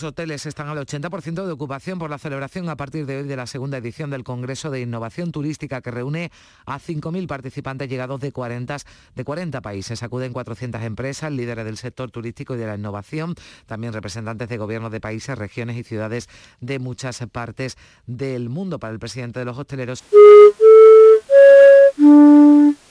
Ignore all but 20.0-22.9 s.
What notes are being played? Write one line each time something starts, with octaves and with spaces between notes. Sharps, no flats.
G#4
A4
C#5
D4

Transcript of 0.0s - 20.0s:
hoteles están al 80% de ocupación por la celebración a partir de hoy de la segunda edición del Congreso de Innovación Turística que reúne a 5.000 participantes llegados de 40, de 40 países. Acuden 400 empresas, líderes del sector turístico y de la innovación, también representantes de gobiernos de países, regiones y ciudades de muchas partes del mundo. Para el presidente de los hosteleros